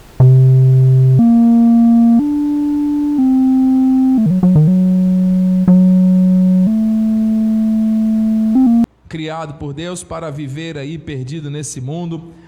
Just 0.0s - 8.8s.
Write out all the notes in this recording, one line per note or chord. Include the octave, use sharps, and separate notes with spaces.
C3
A#3
D4
C4
A3
D#3
F#3
F#3
D#3
F#3
F#3
A3
C4
A#3